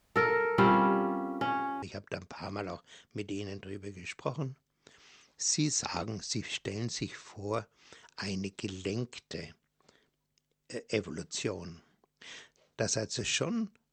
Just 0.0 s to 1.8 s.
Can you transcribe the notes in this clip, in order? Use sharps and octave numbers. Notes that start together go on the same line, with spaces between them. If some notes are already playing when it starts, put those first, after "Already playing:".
A4 A#4
G3 C4 C#4 F4
C#4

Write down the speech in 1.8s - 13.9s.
Ich habe da ein paar Mal auch mit ihnen drüber gesprochen. Sie sagen, Sie stellen sich vor eine gelenkte äh, Evolution. Dass also schon